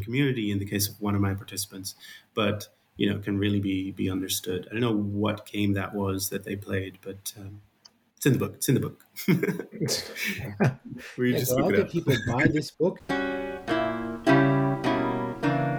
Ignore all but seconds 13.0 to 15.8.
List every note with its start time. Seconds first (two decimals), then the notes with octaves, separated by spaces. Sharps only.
13.09 G3 C#4 F#4
13.68 A#2 A#3 E4
14.27 C#3 G3 C#4 E4 G4
14.84 B2 G3 A#3 C#4 E4
15.43 C#3 E3 A#3 D4